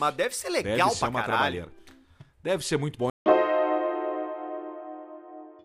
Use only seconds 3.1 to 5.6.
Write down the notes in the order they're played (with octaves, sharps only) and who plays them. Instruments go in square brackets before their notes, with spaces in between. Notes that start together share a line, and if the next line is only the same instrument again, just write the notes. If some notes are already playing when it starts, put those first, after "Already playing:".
[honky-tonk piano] D#4 F4 F#4 A4 C5 D#5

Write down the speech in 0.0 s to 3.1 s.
mas deve ser legal Deve ser pra uma caralho. trabalheira. Deve ser muito bom.